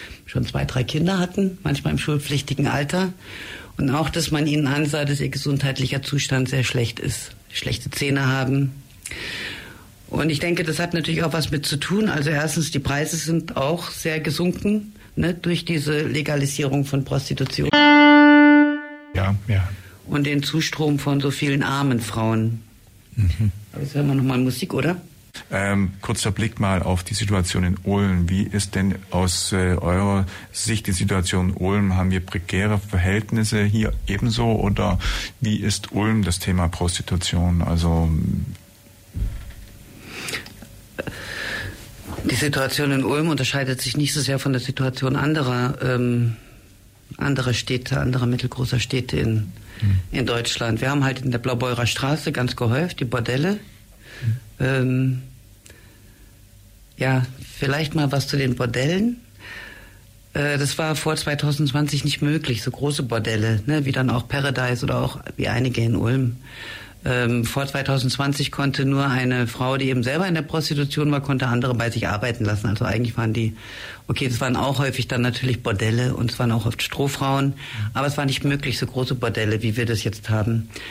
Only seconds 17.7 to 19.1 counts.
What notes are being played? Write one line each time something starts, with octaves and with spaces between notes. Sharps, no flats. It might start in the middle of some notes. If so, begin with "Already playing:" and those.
D4